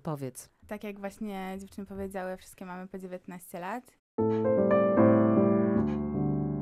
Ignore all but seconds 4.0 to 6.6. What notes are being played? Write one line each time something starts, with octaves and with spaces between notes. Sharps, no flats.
A2 A4
C5
G3
D5
A2 C5
G3
D2
D3 G3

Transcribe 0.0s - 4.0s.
Powiedz. Tak jak właśnie dziewczyny powiedziały, wszystkie mamy po 19 lat,